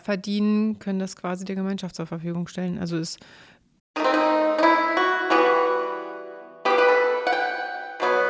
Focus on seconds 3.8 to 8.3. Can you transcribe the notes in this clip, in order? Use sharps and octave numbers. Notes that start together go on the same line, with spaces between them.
D#3 A3 D#4
C4
D#4
D#4
E4
F#4
E3 G3 B3 F#4
F#3 B3 G4
B2
B4
A4
F#5
G5
B2 F#3 B3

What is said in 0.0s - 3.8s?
verdienen, können das quasi der Gemeinschaft zur Verfügung stellen. Also ist